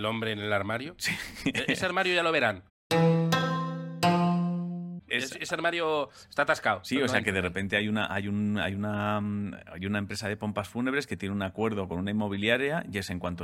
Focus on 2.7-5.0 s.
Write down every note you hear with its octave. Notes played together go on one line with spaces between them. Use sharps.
E3
C4
F3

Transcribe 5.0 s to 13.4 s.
Es- Es- ese armario está atascado. Sí, o sea que de repente hay una, hay un, hay una, mm, hay una empresa de pompas fúnebres que tiene un acuerdo con una inmobiliaria y es en cuanto